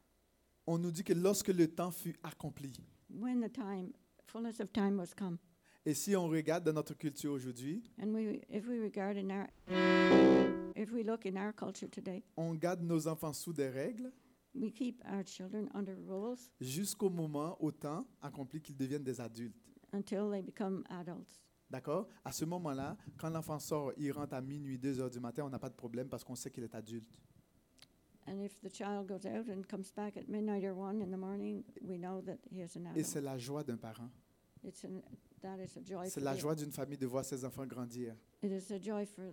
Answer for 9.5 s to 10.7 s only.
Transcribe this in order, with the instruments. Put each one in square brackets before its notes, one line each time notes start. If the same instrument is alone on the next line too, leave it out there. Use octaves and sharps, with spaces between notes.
[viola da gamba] F#3 E4
[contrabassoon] C2